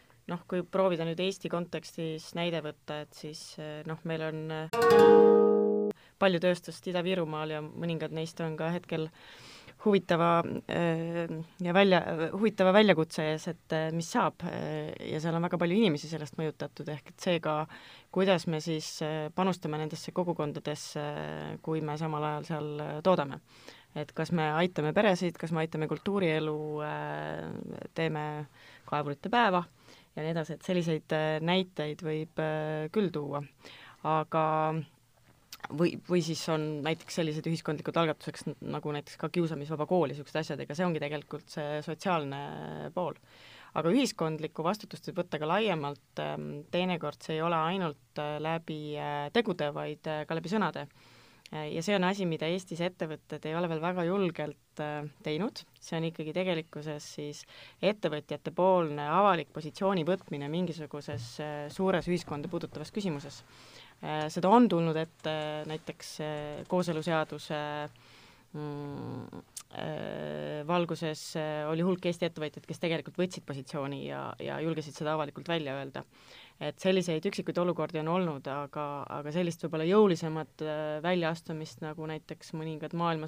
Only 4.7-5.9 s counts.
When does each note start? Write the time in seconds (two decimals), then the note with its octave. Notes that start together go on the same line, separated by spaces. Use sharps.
4.73 A#3
4.82 F#4
4.90 G#3
4.99 D#4